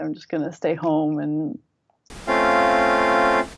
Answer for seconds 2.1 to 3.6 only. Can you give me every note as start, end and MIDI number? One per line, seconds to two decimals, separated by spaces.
2.27 3.40 57
2.27 3.40 60
2.27 3.40 61
2.27 3.40 65
2.27 3.40 77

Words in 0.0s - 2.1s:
I'm just going to stay home and